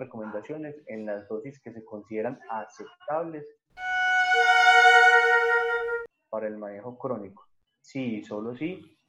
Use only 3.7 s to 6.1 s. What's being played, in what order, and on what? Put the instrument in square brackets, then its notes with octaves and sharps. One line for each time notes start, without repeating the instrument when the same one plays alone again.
[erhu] F#5
[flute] A#4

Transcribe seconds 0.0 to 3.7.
recomendaciones en las dosis que se consideran aceptables